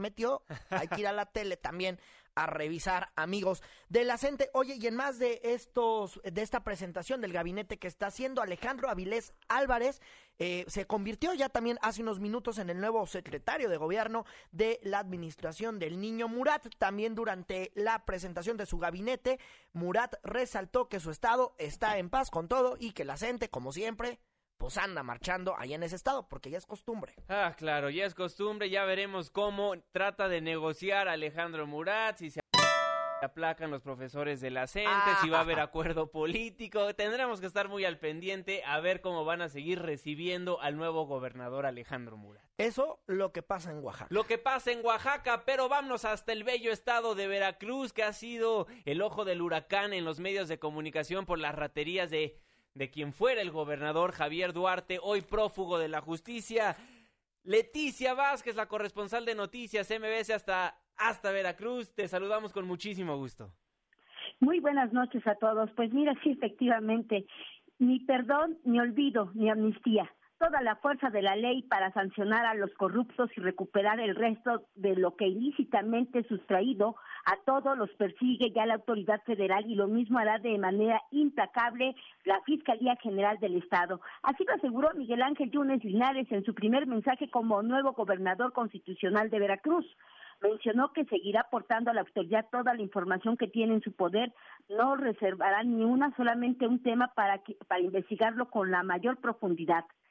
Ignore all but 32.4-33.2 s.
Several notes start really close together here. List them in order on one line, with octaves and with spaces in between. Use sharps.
B5 D5 E5